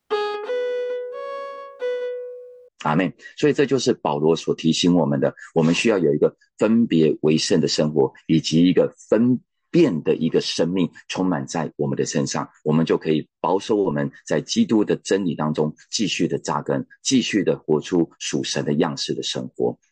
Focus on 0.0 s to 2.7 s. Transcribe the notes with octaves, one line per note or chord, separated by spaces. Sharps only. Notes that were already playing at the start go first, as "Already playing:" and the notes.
G#4
B4
C#5
B4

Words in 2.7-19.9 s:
阿妹，所以这就是保罗所提醒我们的，我们需要有一个分别为圣的生活，以及一个分。变的一个生命充满在我们的身上，我们就可以保守我们在基督的真理当中继续的扎根，继续的活出属神的样式的生活。